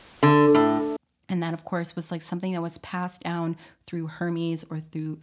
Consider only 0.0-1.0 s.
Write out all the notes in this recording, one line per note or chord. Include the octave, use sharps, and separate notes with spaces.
D3
A2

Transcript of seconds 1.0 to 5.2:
And that of course was like something that was passed down through hermes or through